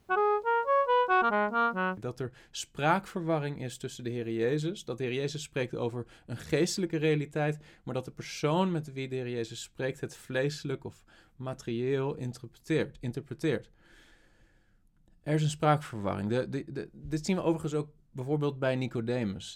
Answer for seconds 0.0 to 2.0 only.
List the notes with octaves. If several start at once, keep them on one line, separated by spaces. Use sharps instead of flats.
F#4
G#4
A#4
C#5
B4
F#4
A#3
G#3
A#3
F#3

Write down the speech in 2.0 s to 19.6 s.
Dat er spraakverwarring is tussen de Heer Jezus. Dat de Heer Jezus spreekt over een geestelijke realiteit. Maar dat de persoon met wie de Heer Jezus spreekt het vleeselijk of materieel interpreteert. interpreteert. Er is een spraakverwarring. Dit zien we overigens ook bijvoorbeeld bij Nicodemus.